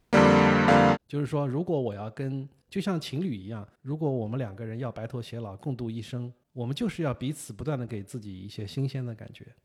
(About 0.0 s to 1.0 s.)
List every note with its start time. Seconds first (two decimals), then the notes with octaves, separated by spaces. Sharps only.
0.13 F2 D3 G3 A#3
0.68 F2 D3 G3 A#3 F5